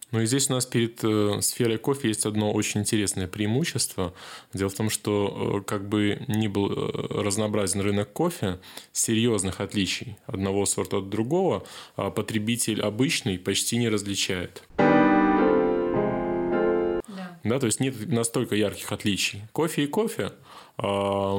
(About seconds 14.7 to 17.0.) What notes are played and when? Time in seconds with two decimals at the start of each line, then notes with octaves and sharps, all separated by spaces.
14.78 D#3 G3 B3 D4
15.36 C4 F4 A4
15.93 C3 F3 G#3
16.51 G#3 C4 F4 A4